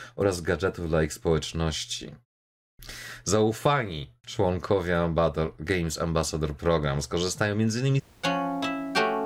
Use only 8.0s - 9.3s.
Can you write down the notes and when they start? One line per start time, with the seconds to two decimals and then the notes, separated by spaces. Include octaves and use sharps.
8.23 F3 C#4 C#5 F#5
8.62 E4 E5
8.95 A3 C#4 F#4 G4 G5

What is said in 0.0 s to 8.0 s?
oraz gadżetów dla ich społeczności. Zaufani członkowie Ambassador, Games Ambassador Program skorzystają m.in.